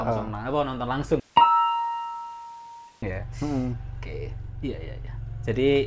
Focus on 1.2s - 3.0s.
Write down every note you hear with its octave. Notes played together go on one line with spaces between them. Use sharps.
A#5 E6